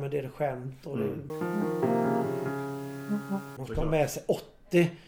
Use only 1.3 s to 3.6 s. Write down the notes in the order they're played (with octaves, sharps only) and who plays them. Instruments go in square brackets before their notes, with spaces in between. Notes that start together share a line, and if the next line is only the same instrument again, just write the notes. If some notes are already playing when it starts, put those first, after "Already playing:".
Already playing: [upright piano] D#3
F3
[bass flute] G#3
[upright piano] D#3
[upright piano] C3 [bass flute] A#3
[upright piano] C#3
C#3
C#3
[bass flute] G#3
G3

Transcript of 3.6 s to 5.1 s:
man ska ha med sig 80